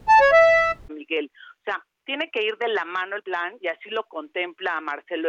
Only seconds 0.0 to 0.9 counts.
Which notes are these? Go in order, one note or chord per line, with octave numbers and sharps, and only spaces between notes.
A5
C#5
E5